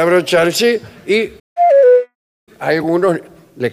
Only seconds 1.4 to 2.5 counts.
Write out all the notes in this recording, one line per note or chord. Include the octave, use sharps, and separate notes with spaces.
F5
C#5
B4